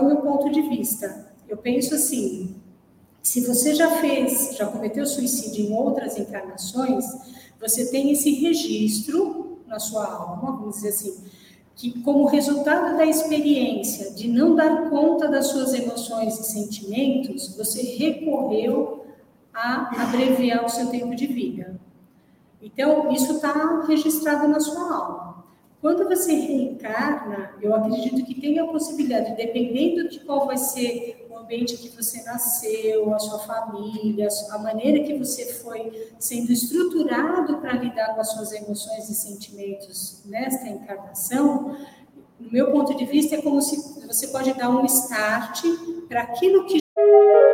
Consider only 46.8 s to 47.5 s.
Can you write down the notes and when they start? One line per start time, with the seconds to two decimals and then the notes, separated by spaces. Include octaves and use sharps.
46.97 G#4 E5
47.13 G5
47.19 G#4
47.29 D#5
47.34 A#4
47.39 C#5